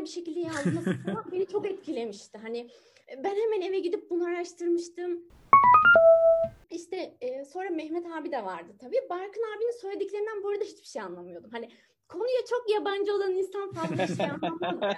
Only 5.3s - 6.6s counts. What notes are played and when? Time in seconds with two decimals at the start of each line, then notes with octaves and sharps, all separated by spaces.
5.53 C#6
5.64 B5
5.74 D#6
5.85 F6
5.96 E5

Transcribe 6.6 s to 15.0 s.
İşte e, sonra Mehmet abi de vardı tabii. Barkın abinin söylediklerinden bu arada hiçbir şey anlamıyordum. Hani konuya çok yabancı olan insan fazla şey anlamaz.